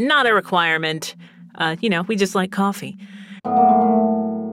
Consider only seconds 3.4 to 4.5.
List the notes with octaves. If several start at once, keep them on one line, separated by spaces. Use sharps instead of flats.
A2 F#3 B3
A#3
G#3
A3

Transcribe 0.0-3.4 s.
not a requirement. Uh, you know, we just like coffee.